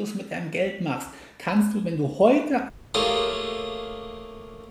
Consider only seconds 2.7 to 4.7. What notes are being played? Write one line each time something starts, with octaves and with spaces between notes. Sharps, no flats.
A3 A#3 F4 G4 G#4 C#5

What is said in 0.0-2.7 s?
es mit deinem Geld machst, kannst du, wenn du heute